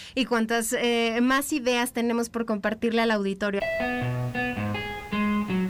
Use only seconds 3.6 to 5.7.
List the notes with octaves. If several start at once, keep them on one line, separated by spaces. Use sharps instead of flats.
E5
B3
B2
B3
G#2
G#4
G#3
F#3